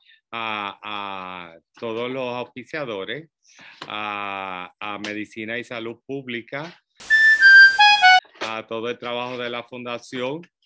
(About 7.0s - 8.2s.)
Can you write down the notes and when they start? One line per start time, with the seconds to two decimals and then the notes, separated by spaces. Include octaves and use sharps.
7.10 A6
7.41 G6
7.79 G#5
8.02 F#5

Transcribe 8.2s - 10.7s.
a todo el trabajo de la Fundación,